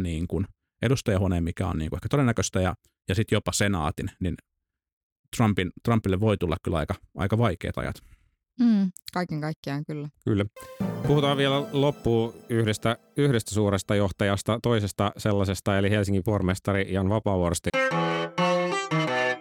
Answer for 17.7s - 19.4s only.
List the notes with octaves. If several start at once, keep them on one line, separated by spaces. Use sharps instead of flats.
C4
E2
F3
G4
D#3
B2